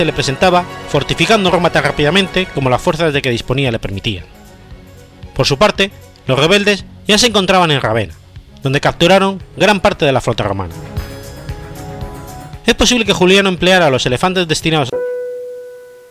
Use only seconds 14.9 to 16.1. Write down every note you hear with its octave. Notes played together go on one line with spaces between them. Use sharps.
B4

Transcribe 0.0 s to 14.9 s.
le presentaba fortificando Roma tan rápidamente como las fuerzas de que disponía le permitían. Por su parte, los rebeldes ya se encontraban en Ravenna, donde capturaron gran parte de la flota romana. Es posible que Juliano empleara a los elefantes destinados